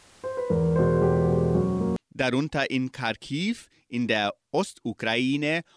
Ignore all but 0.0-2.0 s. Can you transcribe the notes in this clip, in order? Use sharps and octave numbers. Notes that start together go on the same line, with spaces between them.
C5
B4
E2 A#4
B2 G#3 C5
E2 G4
B2 G#3
F#2 F#4
A#3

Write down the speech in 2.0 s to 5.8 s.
darunter in Kharkiv, in der Ostukraine